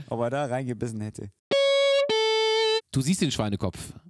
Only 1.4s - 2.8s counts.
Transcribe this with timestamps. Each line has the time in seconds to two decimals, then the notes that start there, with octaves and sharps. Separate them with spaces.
1.52 C#5
2.10 A4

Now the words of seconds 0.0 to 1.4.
ob er da reingebissen hätte.